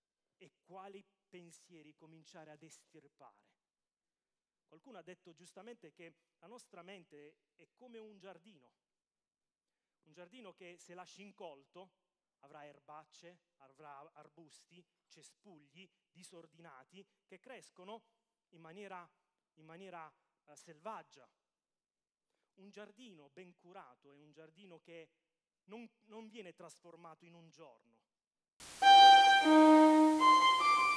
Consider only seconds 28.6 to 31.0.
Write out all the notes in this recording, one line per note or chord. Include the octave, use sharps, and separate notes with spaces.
G5
D#4
C6
D6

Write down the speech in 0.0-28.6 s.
e quali pensieri cominciare ad estirpare. Qualcuno ha detto giustamente che la nostra mente è come un giardino, un giardino che se lasci incolto avrà erbacce, avrà arbusti, cespugli disordinati che crescono in maniera, in maniera uh, selvaggia. Un giardino ben curato è un giardino che non, non viene trasformato in un giorno,